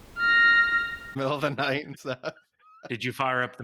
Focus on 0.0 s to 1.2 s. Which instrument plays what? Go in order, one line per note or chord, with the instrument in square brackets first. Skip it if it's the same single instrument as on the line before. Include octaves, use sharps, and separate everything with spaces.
[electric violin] F6 A#6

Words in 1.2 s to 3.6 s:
middle of the night and stuff. Did you fire up the